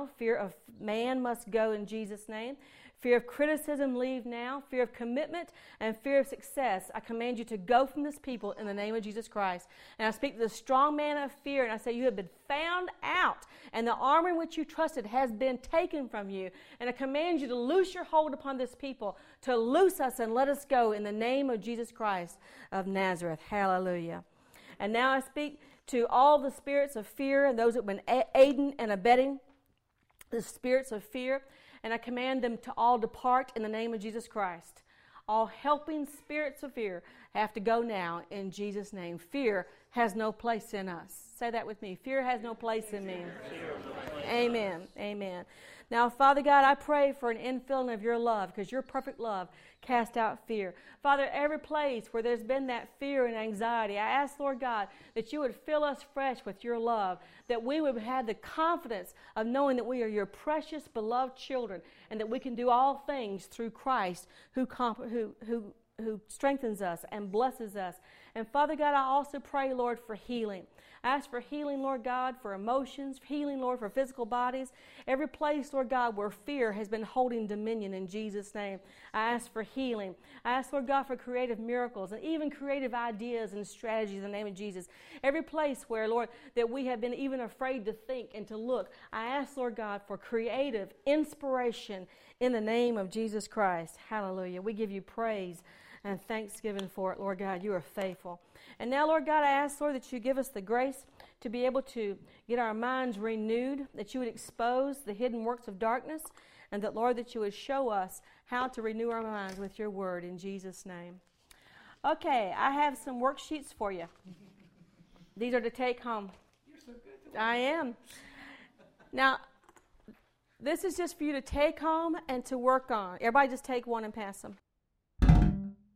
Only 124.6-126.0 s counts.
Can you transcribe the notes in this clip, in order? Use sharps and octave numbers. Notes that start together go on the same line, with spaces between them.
C4
E3
D#4
G3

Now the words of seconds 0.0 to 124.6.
Fear of man must go in Jesus' name. Fear of criticism, leave now. Fear of commitment and fear of success, I command you to go from this people in the name of Jesus Christ. And I speak to the strong man of fear, and I say, You have been found out, and the armor in which you trusted has been taken from you. And I command you to loose your hold upon this people, to loose us and let us go in the name of Jesus Christ of Nazareth. Hallelujah. And now I speak to all the spirits of fear and those that have been aiding and abetting the spirits of fear, and I command them to all depart in the name of Jesus Christ. All helping spirits of fear have to go now in Jesus' name. Fear has no place in us. Say that with me. Fear has no place in me. Amen. Amen. Now, Father God, I pray for an infilling of your love because your perfect love cast out fear. Father, every place where there's been that fear and anxiety, I ask, Lord God, that you would fill us fresh with your love, that we would have the confidence of knowing that we are your precious, beloved children, and that we can do all things through Christ who, comp- who, who who strengthens us and blesses us. And Father God, I also pray, Lord, for healing. I ask for healing, Lord God, for emotions, healing, Lord, for physical bodies. Every place, Lord God, where fear has been holding dominion in Jesus' name. I ask for healing. I ask, Lord God, for creative miracles and even creative ideas and strategies in the name of Jesus. Every place where, Lord, that we have been even afraid to think and to look, I ask, Lord God, for creative inspiration in the name of Jesus Christ. Hallelujah. We give you praise and thanksgiving for it, Lord God. You are faithful. And now, Lord God, I ask, Lord, that you give us the grace to be able to get our minds renewed, that you would expose the hidden works of darkness, and that, Lord, that you would show us how to renew our minds with your word in Jesus' name. Okay, I have some worksheets for you. These are to take home. You're so good. I am. Now, this is just for you to take home and to work on. Everybody just take one and pass them.